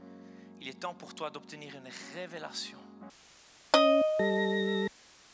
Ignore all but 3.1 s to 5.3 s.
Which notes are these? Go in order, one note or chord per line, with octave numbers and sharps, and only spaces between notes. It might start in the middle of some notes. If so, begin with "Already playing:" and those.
C#4 D#5
G3 A4 A#6